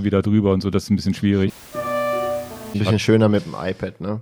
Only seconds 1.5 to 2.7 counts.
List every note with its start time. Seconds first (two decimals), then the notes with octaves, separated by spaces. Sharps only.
1.75 B2 D5
2.13 F#4
2.50 A3